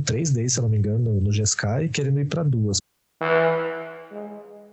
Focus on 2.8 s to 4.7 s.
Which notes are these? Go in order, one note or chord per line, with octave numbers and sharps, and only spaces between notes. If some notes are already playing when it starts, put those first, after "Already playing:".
E3
G#3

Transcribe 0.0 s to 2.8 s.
três days, se eu não me engano, no GSK, querendo ir para duas,